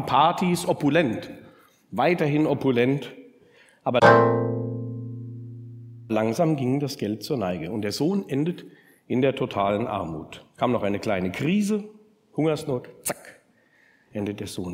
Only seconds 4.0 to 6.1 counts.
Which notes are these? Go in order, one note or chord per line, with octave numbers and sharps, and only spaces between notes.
A#2 F3 A3 C4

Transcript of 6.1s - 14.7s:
langsam ging das Geld zur Neige. Und der Sohn endet in der totalen Armut. Kam noch eine kleine Krise, Hungersnot, zack, endet der Sohn